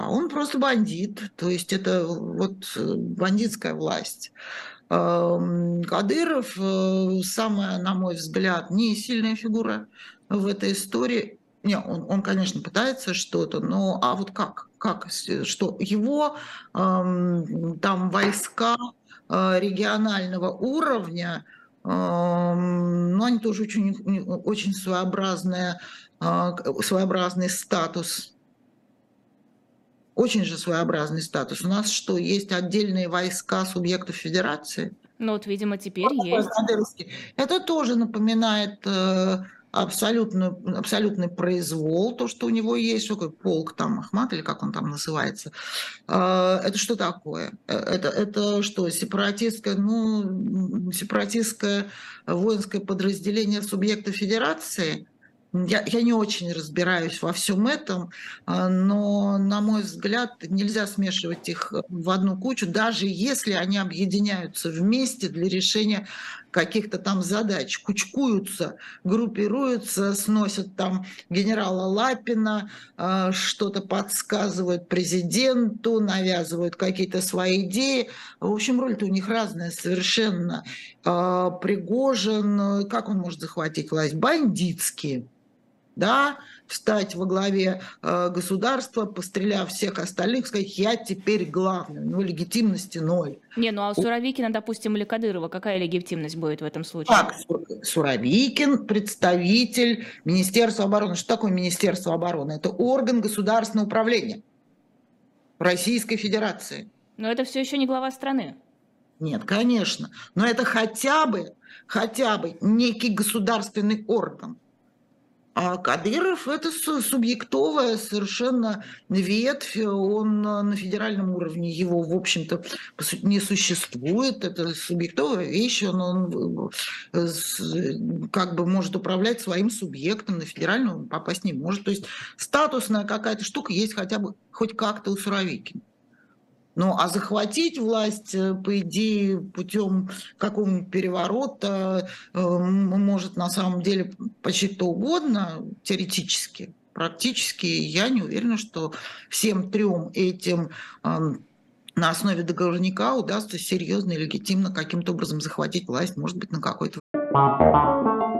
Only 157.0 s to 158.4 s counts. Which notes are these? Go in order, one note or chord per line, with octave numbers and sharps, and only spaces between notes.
D4
C#3
E5
D#2
D3
C#4
A3
F5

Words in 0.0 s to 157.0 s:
Он просто бандит, то есть это вот э, бандитская власть. Кадыров э, самая, на мой взгляд, не сильная фигура в этой истории. Не, он, он, конечно, пытается что-то, но а вот как? Как? Что его эм, там войска э, регионального уровня, э, ну, они тоже очень, очень своеобразная, э, своеобразный статус. Очень же своеобразный статус. У нас что, есть отдельные войска субъектов федерации? Ну вот, видимо, теперь вот есть. Это тоже напоминает э, абсолютно, абсолютный произвол, то, что у него есть, что как полк там, Ахмат, или как он там называется. А, это что такое? Это, это что, сепаратистское, ну, сепаратистское воинское подразделение субъекта федерации– я, я не очень разбираюсь во всем этом, а, но, на мой взгляд, нельзя смешивать их в одну кучу, даже если они объединяются вместе для решения каких-то там задач, кучкуются, группируются, сносят там генерала Лапина, а, что-то подсказывают президенту, навязывают какие-то свои идеи. В общем, роль-то у них разная совершенно. А, Пригожин, как он может захватить власть? Бандитские да, встать во главе э, государства, постреляв всех остальных, сказать, я теперь главный, у него легитимности ноль. Не, ну а у Суровикина, допустим, или Кадырова, какая легитимность будет в этом случае? Как? Суровикин, представитель Министерства обороны. Что такое Министерство обороны? Это орган государственного управления Российской Федерации. Но это все еще не глава страны. Нет, конечно. Но это хотя бы, хотя бы некий государственный орган. А Кадыров– это субъектовая совершенно ветвь, он на федеральном уровне, его, в общем-то, не существует, это субъектовая вещь, он, он э, как бы может управлять своим субъектом, на федеральном попасть не может. То есть статусная какая-то штука есть хотя бы хоть как-то у Суровикина. Ну, а захватить власть, э, по идее, путем какого-нибудь переворота э, может на самом деле почти кто угодно, теоретически. Практически я не уверена, что всем трем этим эм, на основе договорника удастся серьезно и легитимно каким-то образом захватить власть, может быть, на какое-то